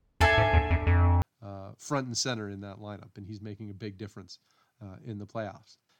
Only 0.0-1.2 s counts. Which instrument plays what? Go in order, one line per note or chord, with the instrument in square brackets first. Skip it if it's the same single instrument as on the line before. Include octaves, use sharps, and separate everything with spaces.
[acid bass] F2 [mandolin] D4 A4 E5 G#5
[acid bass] G#2
E2
F2
F2